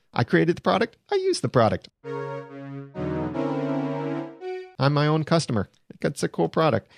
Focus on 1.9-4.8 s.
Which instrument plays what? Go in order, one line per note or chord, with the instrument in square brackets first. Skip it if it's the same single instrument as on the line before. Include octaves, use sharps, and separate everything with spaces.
[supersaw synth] C#3 A#4 C#5
C#3
E2 B2 D3 F#3 D#4
D3 C4 C#4 E4 A#4
F#4 D7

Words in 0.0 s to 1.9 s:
I created the product. I use the product.